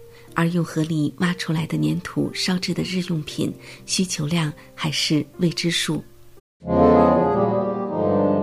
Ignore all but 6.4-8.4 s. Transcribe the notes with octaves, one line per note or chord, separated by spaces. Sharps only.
E2 C#3 F3 G#3
A4
G#4
A#2 G3 G#4
G4
F#4
G4
G2 D3 F3 G#3 D#4
D4
C4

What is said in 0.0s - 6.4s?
而用河里挖出来的粘土烧制的日用品，需求量还是未知数。